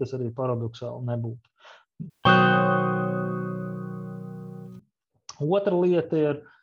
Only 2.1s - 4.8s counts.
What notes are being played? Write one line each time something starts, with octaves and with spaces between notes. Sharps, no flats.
B2 D#3 F#3 C5 G5 C#6 D#6 F#6